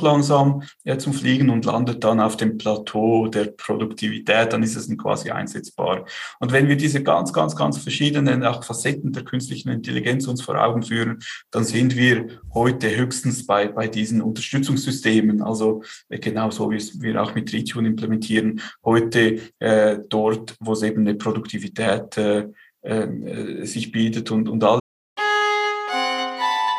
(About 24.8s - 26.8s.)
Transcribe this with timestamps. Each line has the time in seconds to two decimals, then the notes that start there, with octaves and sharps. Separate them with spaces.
25.18 G#4
25.88 C4 F#5
26.38 A5 B5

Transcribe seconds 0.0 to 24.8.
langsam äh, zum Fliegen und landet dann auf dem Plateau der Produktivität, dann ist es quasi einsetzbar. Und wenn wir diese ganz, ganz, ganz verschiedenen auch Facetten der künstlichen Intelligenz uns vor Augen führen, dann sind wir heute höchstens bei, bei diesen Unterstützungssystemen, also äh, genau so wie wir auch mit Ritune implementieren, heute äh, dort, wo es eben eine Produktivität äh, sich bietet und, und all